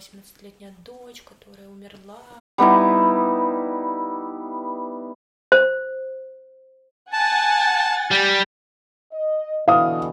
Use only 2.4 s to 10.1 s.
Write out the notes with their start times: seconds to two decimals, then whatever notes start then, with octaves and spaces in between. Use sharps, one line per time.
2.58 G3 B3 D#4 E4
5.52 C5
7.13 F#5 G#5 A5 A6
8.11 G3
9.13 D#5
9.68 B2 D3 E3 F5 D#6